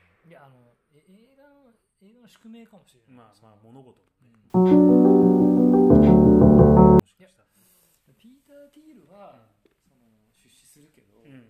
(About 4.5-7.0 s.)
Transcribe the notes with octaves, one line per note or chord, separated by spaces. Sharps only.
F#3
D4
B3
G4
F#3
D4
B3
G4
D2
F#3
D3
D2
D2
F#3